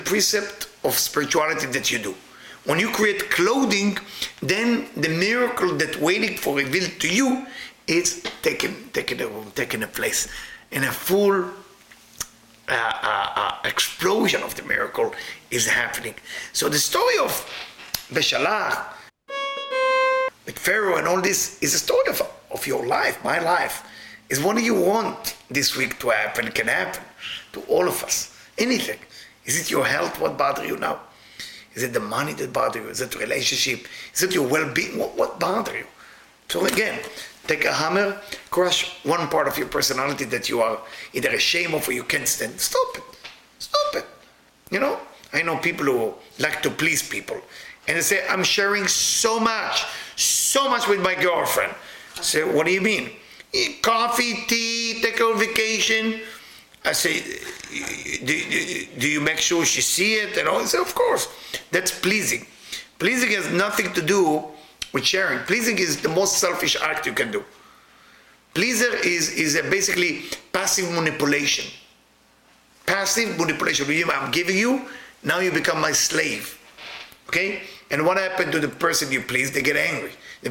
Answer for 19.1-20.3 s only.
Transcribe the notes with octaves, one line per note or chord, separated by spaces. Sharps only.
C#5
C5